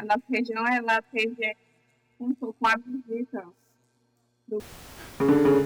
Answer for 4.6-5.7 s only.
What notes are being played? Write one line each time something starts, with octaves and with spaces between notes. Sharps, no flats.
C#3
D3
C#3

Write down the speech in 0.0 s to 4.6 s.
nossa região ela teve um, com a visita do